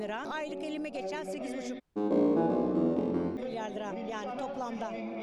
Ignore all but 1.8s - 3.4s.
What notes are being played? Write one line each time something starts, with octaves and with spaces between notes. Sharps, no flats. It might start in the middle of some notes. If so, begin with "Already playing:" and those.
G#2
A#1
E3
B1
E2
F1
F2